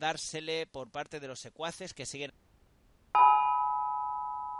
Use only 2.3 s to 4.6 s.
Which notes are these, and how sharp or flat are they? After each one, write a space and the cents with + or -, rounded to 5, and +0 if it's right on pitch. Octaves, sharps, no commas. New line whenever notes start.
G#5 +30 B5 +0 D#6 +45